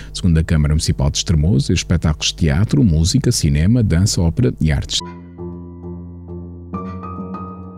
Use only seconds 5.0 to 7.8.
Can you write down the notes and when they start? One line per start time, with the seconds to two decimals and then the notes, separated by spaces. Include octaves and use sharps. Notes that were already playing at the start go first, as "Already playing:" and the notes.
Already playing: F2 B5
5.38 F2
5.83 F2
6.28 F2
6.73 F#2 D6
7.03 D#6
7.18 F#2
7.34 D#6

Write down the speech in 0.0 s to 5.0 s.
Segundo a Câmara Municipal de Estremoz, espetáculos de teatro, música, cinema, dança, ópera e artes